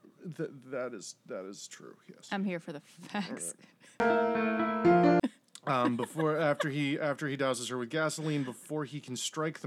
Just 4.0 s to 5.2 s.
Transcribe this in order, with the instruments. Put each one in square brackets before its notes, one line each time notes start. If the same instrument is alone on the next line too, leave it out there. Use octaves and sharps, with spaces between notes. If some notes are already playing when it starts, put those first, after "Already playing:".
Already playing: [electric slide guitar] A3 [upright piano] A#3
[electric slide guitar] E4
A3
E4
[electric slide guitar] F3 [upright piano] F4
[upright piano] D4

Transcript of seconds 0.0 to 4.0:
Th- that is that is true. Yes. I'm here for the facts.